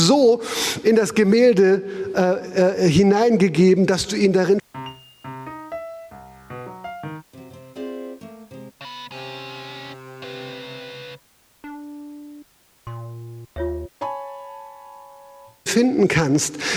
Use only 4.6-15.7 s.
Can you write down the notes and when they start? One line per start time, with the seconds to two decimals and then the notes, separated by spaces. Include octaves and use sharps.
4.74 C3
4.86 F7
5.24 C3
5.46 D#4
5.72 E5
6.11 C2
6.50 B2
6.66 F#3
6.84 F5
7.03 D#3
7.33 C3 F#3
7.50 C3 C4
7.75 C4 E4 F4 G#4 C5 D5
8.21 A3 A#3
8.51 C3 G#3
8.81 C#3 B3
9.12 D#2 C3 C#4
10.22 C#3 B4
11.64 D4
12.87 A#2 C6
13.56 D#2 F4 C#5 E5
14.01 C#5 G#5 A5 B5